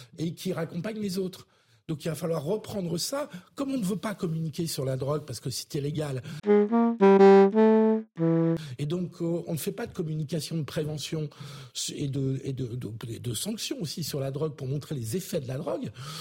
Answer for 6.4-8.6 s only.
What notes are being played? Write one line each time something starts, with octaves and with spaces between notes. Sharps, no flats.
G#3
A#3
G3
G3
A3
E3